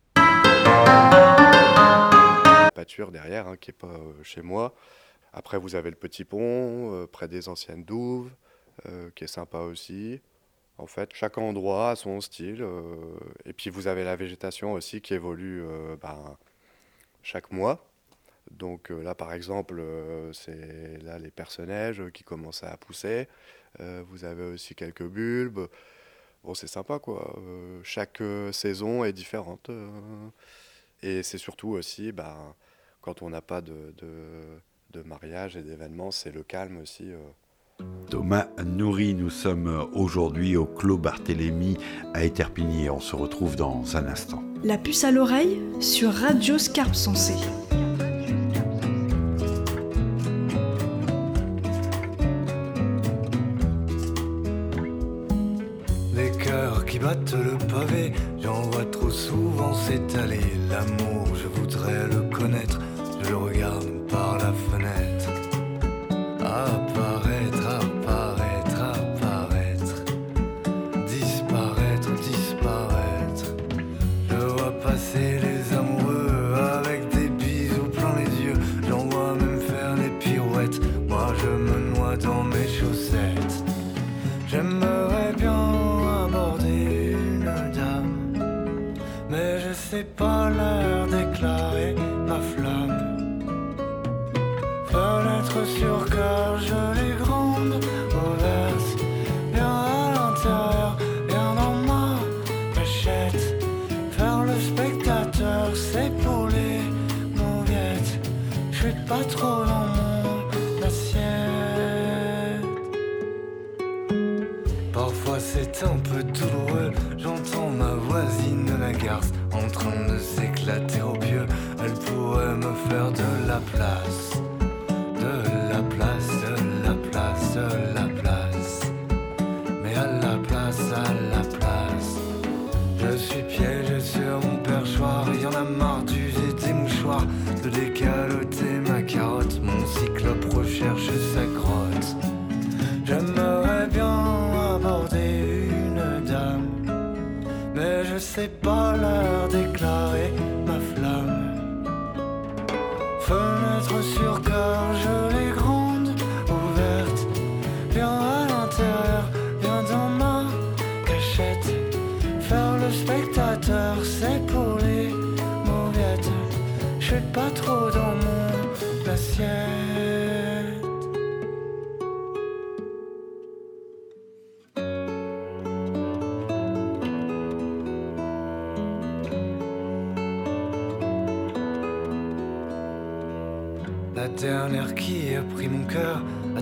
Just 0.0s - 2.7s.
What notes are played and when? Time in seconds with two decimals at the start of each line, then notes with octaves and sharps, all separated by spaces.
0.16 E4
0.44 C5
0.65 A#2
0.86 C4
1.12 F#3
1.38 D4
1.53 C5
1.76 G#3
2.12 G#4
2.45 D#4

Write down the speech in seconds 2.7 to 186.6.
pâture derrière, hein, qui n'est pas chez moi. Après, vous avez le petit pont, près des anciennes douves, qui est sympa aussi. En fait, chaque endroit a son style. Euh, et puis vous avez la végétation aussi qui évolue euh, ben, chaque mois. Donc euh, là, par exemple, c'est là les personnages qui commencent à pousser. vous avez aussi quelques bulbes. Bon, c'est sympa, quoi. chaque saison est différente. et c'est surtout aussi, ben, quand on n'a pas de, de, mariage et d'événements, c'est le calme aussi. Thomas Nourri, nous sommes aujourd'hui au Clos Barthélemy à Éterpigny et on se retrouve dans un instant. La puce à l'oreille sur Radio Scarpe Sensée. Un peu douloureux, j'entends ma voisine de la garce en train de s'éclater au pieu. Elle pourrait me faire de la place de la place, de la place, de la place. Mais à la place, à la place. Je suis piégé sur mon perchoir, y en a marre d'user des mouchoirs, de décaloter ma carotte. Mon cyclope recherche sa grotte. Je sais pas leur déclarer ma flamme. Fenêtre sur cœur, jolie grande, ouverte. Bien à l'intérieur, bien dans ma cachette. Faire le spectateur, c'est pour les mauviettes. Je suis pas trop dans mon assiette. A